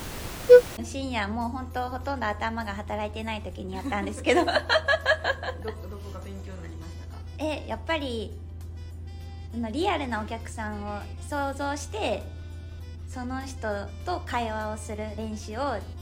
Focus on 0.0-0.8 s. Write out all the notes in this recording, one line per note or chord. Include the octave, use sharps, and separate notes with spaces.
B4